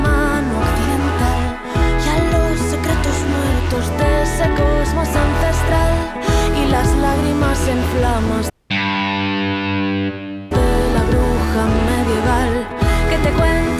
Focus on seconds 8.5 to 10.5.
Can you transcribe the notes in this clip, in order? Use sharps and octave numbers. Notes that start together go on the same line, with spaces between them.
G2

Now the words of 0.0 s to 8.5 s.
mano occidental y a los secretos muertos de ese cosmos ancestral y las lágrimas en flamas